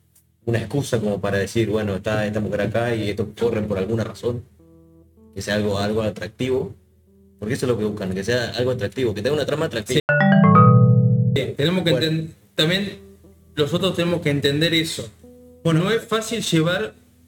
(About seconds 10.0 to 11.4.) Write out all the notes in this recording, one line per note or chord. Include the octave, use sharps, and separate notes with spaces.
D3
G3
E3
A2
B2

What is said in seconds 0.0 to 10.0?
una excusa como para decir, bueno, está esta mujer acá y estos corren por alguna razón, que sea algo, algo atractivo, porque eso es lo que buscan, que sea algo atractivo, que tenga una trama atractiva.